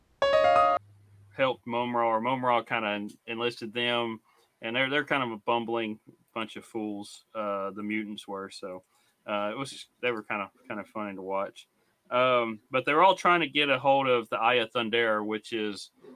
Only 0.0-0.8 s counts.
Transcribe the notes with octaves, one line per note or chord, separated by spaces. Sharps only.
C#5
D#5
F5
D#6